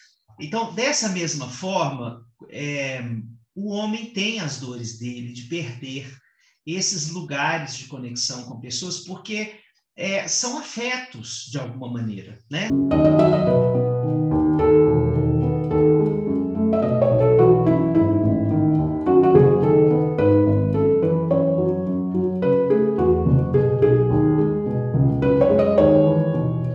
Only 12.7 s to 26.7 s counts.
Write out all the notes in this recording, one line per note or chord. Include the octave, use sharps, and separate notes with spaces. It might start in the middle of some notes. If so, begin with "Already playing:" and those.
Already playing: F#2 C#3
D#2 D#5
D#5
F#3 E5
D#5
B2 B4
B3
D#3
D#2
D#2 A4
E1
D#3
B3
D#2 A4
G#3
F#2
A3
E5
B2 D#5
C#5
B1
A4
E3 F#4
F#2 E4
G#2 E4
A1
D#3
D#2
F#2 F#4
F#4
F#1 G#4
D#3 A4
B3
G#2 B4
G#1
F#2 A4
E3 B4
F#2 C#5
F#3
F#2
F#3
C#3 B4
A3 G#4
E2 F#4
F#1
B2 G#4
B1 G#4
D#2
G#3
B2
C#2
F#2 B4
C#5
G#3
D#5
D#2 C#5
E3
B2